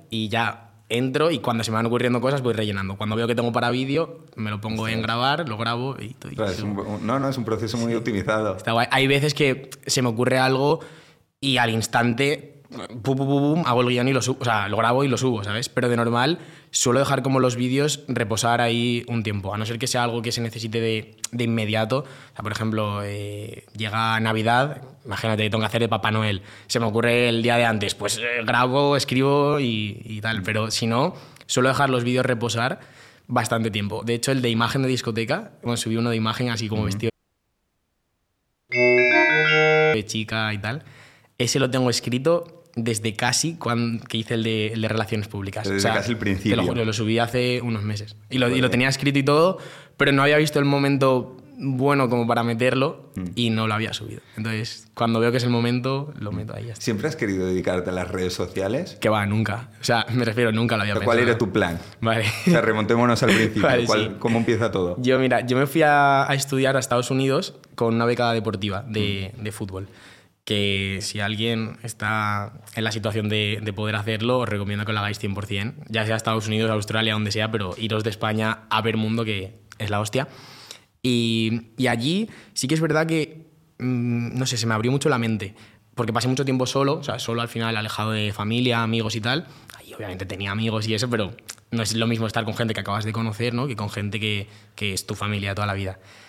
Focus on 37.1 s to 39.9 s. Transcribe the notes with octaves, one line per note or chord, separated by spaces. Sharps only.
B2 C7 C#7 E7
G#6 D7
D#4 F4 G6 B6
D#3 F#6
D#3 F6 C#7 F7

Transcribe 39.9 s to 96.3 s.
de chica y tal, ese lo tengo escrito desde casi cuando que hice el de, el de relaciones públicas. Desde casi el principio. Te lo juro, lo subí hace unos meses. Y lo, y lo tenía escrito y todo, pero no había visto el momento bueno como para meterlo Mm. y no lo había subido. Entonces, cuando veo que es el momento, lo meto ahí. ¿Siempre has querido dedicarte a las redes sociales? Que va, nunca. O sea, me refiero, nunca lo había ¿Cuál pensado. era tu plan? Vale. O sea, remontémonos al principio. Vale, ¿Cuál- sí. ¿Cómo empieza todo? Yo, mira, yo me fui a, a estudiar a Estados Unidos con una beca deportiva de, Mm. de fútbol. Que si alguien está en la situación de, de poder hacerlo, os recomiendo que lo hagáis 100%. Ya sea Estados Unidos, Australia, donde sea, pero iros de España a ver mundo, que es la hostia. Y, y allí sí que es verdad que, mm, no sé, se me abrió mucho la mente. Porque pasé mucho tiempo solo, o sea, solo al final alejado de familia, amigos y tal. Ahí obviamente tenía amigos y eso, pero no es lo mismo estar con gente que acabas de conocer, ¿no? Que con gente que, que es tu familia toda la vida.